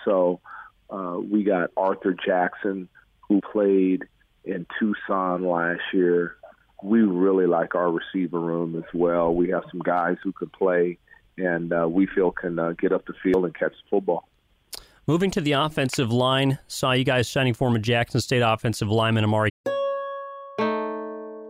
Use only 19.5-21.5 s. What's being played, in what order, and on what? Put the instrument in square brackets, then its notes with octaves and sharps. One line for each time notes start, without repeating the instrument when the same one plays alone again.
[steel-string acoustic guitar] C#5
[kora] A3 D#4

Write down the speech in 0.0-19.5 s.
So we got Arthur Jackson, who played in Tucson last year. We really like our receiver room as well. We have some guys who can play, and uh, we feel can uh, get up the field and catch the football. Moving to the offensive line, saw you guys signing former Jackson State offensive lineman Amari